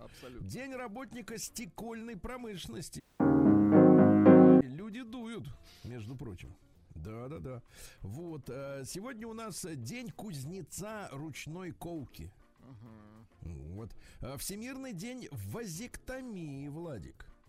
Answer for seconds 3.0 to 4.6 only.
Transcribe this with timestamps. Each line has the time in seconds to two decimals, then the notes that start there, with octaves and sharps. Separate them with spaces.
3.20 D#2 C#3
3.45 G#2
3.72 D#3 F#3 C4
3.98 G#2
4.26 D#3 F#3 C4